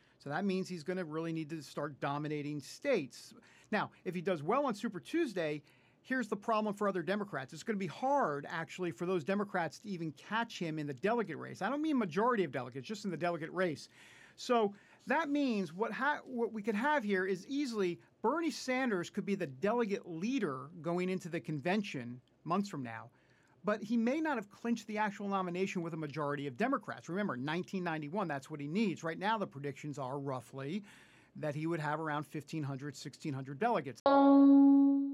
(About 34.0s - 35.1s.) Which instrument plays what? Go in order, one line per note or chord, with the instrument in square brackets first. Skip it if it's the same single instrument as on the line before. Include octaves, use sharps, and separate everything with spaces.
[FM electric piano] C#4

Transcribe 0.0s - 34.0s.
So that means he's going to really need to start dominating states. Now, if he does well on Super Tuesday, here's the problem for other Democrats. It's going to be hard, actually, for those Democrats to even catch him in the delegate race. I don't mean majority of delegates, just in the delegate race. So that means what, ha- what we could have here is easily Bernie Sanders could be the delegate leader going into the convention months from now, but he may not have clinched the actual nomination with a majority of Democrats. Remember, 1991, that's what he needs. Right now, the predictions are roughly that he would have around 1,500, 1,600 delegates.